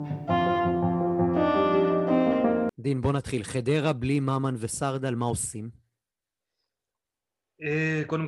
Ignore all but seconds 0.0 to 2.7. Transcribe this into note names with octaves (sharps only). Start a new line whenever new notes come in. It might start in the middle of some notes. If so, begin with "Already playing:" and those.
Already playing: D3
D3
F2 F4
F3
F2
F2
F3
F2
D4 D#4
G3
G3
D#4
C4 D#4
A#3
A#3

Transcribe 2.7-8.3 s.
דין, בוא נתחיל. חדרה בלי ממן וסרדל, מה עושים? אה, קודם